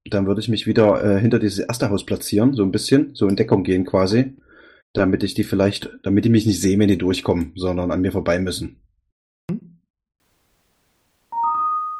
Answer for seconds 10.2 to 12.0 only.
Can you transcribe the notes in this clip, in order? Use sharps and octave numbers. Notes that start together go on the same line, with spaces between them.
A#5
D#6
D#6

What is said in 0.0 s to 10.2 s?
dann würde ich mich wieder äh, hinter dieses erste Haus platzieren, so ein bisschen, so in Deckung gehen quasi, damit ich die vielleicht, damit die mich nicht sehen, wenn die durchkommen, sondern an mir vorbei müssen.